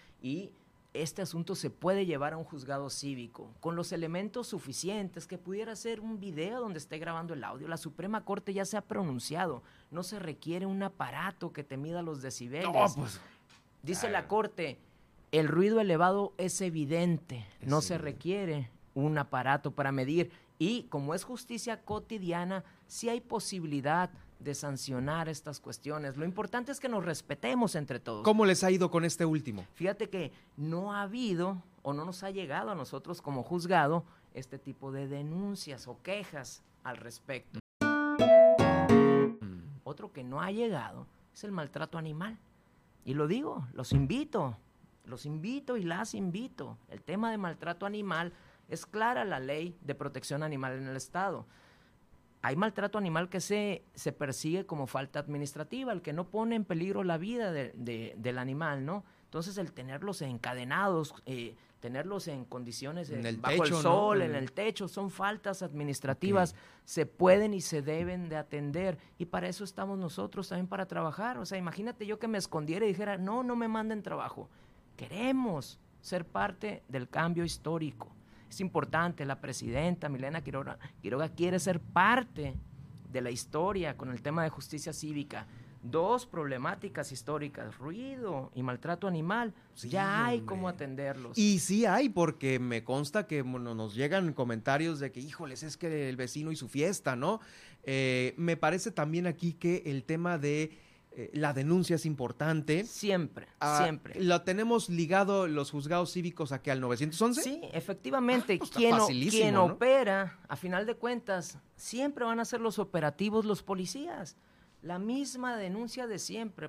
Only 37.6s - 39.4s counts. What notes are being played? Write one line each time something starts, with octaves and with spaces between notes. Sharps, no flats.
D4
B3 E5
F2 D#3 C#5
C#3 F3 A#3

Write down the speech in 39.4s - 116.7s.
Mm. Otro que no ha llegado es el maltrato animal. Y lo digo, los invito, los invito y las invito. El tema de maltrato animal es clara la ley de protección animal en el Estado. Hay maltrato animal que se, se persigue como falta administrativa, el que no pone en peligro la vida del animal, ¿no? Entonces el tenerlos encadenados, eh, tenerlos en condiciones bajo el sol, en el techo, son faltas administrativas, se pueden y se deben de atender y para eso estamos nosotros también para trabajar. O sea, imagínate yo que me escondiera y dijera, no, no me manden trabajo. Queremos ser parte del cambio histórico. Es importante, la presidenta Milena Quiroga, Quiroga quiere ser parte de la historia con el tema de justicia cívica dos problemáticas históricas, ruido y maltrato animal. ya hay cómo atenderlos. Y sí hay, porque me consta que nos llegan comentarios de que, híjoles, es que el vecino y su fiesta, ¿no? Eh, me parece también aquí que el tema de eh, la denuncia es importante. Siempre, ah, siempre. ¿Lo tenemos ligado los juzgados cívicos aquí al 911? Sí, efectivamente. Ah, pues quien, opera, a final de cuentas, siempre van a ser los operativos los policías la misma denuncia de siempre.